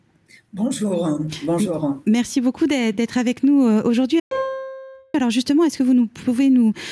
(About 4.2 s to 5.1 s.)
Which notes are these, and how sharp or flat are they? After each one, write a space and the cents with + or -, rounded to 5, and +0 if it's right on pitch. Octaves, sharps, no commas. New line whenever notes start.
C5 +25